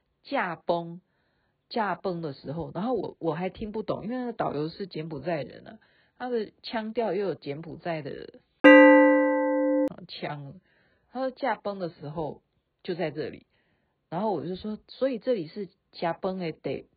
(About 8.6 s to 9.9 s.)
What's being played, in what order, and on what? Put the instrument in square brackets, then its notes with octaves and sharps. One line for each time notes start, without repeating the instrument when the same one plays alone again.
[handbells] D4 C5 B6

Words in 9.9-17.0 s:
腔，他说驾崩的时候就在这里，然后我就说，所以这里是加崩的地。